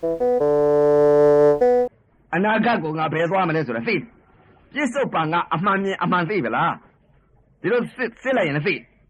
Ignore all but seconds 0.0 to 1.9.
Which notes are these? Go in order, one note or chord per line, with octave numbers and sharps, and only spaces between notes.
E3
B3
D3
B3